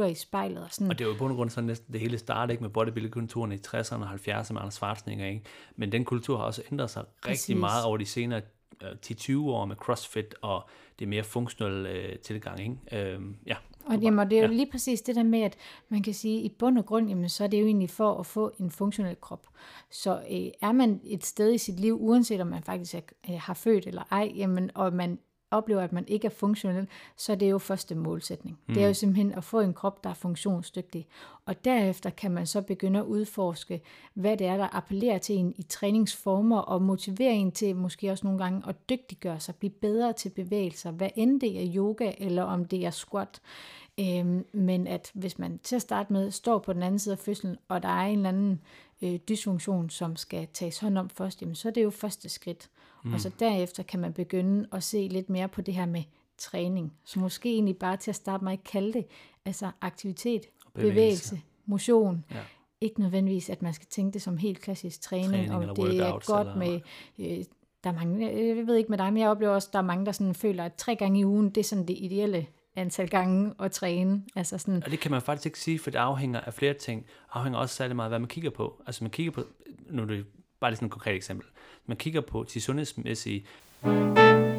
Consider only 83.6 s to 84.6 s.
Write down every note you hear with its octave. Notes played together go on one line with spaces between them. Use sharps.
B2 G#3 D4
B2 A3 D4 A4